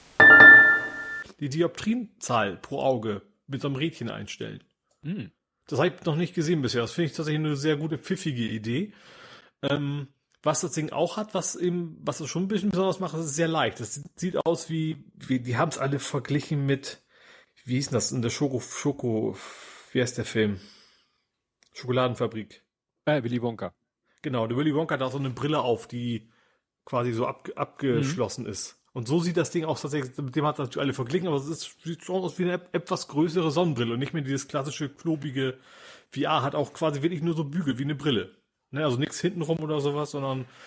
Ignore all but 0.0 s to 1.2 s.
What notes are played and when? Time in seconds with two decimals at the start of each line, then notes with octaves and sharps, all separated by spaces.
0.20 A6
0.30 F6
0.40 A6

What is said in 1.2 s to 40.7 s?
die Dioptrienzahl pro Auge mit so einem Rädchen einstellen. Mhm. Das habe ich noch nicht gesehen bisher. Das finde ich tatsächlich eine sehr gute, pfiffige Idee. Ähm, was das Ding auch hat, was eben, was es schon ein bisschen besonders macht, ist sehr leicht. Das sieht aus wie, wie die haben es alle verglichen mit, wie hieß denn das in der Schoko, Schoko, wie heißt der Film? Schokoladenfabrik. Äh, Willy Wonka. Genau, der Willy Wonka hat da so eine Brille auf, die quasi so ab, abgeschlossen mhm. ist. Und so sieht das Ding auch tatsächlich, mit dem hat natürlich alle verglichen, aber es ist, sieht schon aus wie eine etwas größere Sonnenbrille und nicht mehr dieses klassische klobige VR hat auch quasi wirklich nur so Bügel wie eine Brille. Ne, also nichts hintenrum oder sowas, sondern